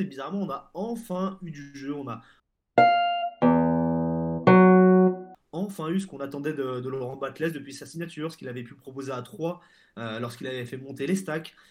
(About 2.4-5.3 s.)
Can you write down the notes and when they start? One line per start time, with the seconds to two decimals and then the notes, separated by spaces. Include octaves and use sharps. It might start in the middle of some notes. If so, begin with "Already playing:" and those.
2.78 F5
3.42 E2
4.47 F#3